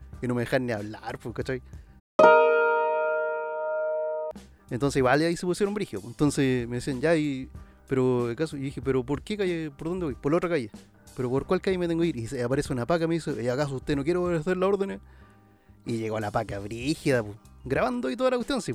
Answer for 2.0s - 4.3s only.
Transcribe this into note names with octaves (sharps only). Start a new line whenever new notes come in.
A#4 D#5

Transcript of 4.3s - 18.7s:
Entonces igual ahí se pusieron brigio. pues. Entonces me decían, ya, y, pero, ¿acaso? Y dije, pero ¿por qué calle? ¿Por dónde voy? Por la otra calle. ¿Pero por cuál calle me tengo que ir? Y aparece una paca, me dice, ¿y acaso usted no quiere obedecer las órdenes? Y llegó la paca brígida, pues, grabando y toda la cuestión, sí.